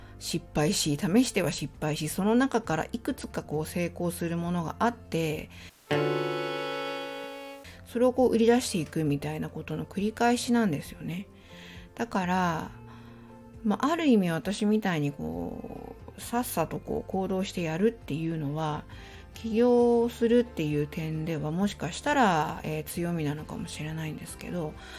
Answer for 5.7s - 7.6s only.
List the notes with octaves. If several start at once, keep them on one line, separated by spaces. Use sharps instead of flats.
D3 C#4 F4 F#4 A4 B4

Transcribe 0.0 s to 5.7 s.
失敗し試しては失敗しその中からいくつかこう成功するものがあって